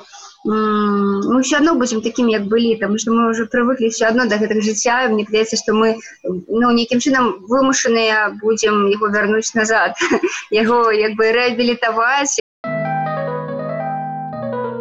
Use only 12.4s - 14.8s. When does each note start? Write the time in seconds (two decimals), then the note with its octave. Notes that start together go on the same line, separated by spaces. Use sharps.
12.64 D#3 G#3 B3 E5
12.85 G5
13.06 D#5
13.17 C#5
13.27 B4
13.48 D#3 G#3 B3 C#5
13.59 D#5
13.69 E5
13.80 G5
14.32 B2 A#3 D#5
14.42 C#5
14.53 B4
14.64 A#4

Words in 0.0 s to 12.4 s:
не мы все одно будем таким як былі там что мы уже привыкли все одно до гэтых жыцця мне кажется что мы ну нейкім чынам вымушаныя будем его вярнуць назад яго як бы реабілітаваць